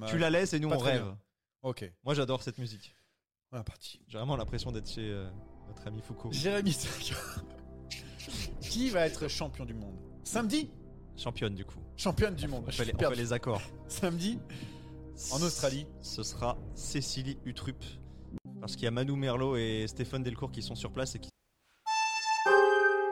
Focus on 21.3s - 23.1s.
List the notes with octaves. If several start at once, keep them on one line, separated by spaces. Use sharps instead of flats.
A5
G4 G#4 C5 G6